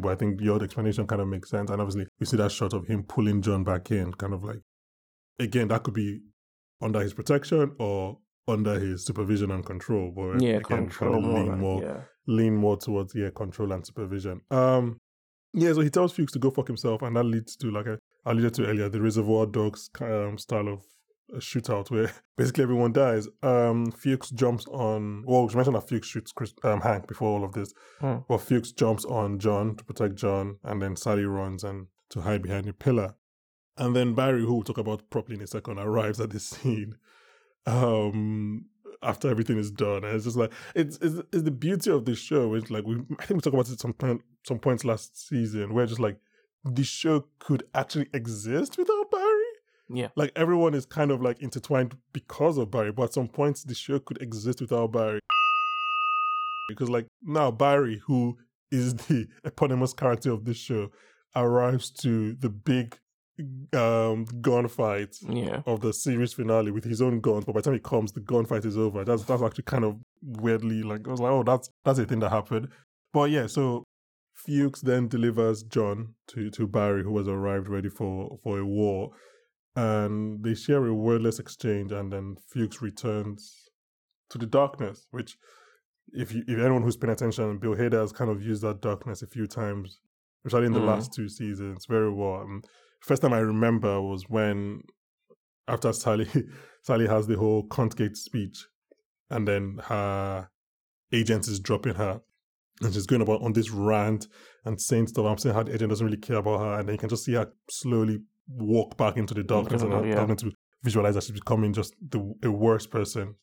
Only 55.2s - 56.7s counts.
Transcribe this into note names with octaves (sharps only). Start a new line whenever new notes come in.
D#6 E7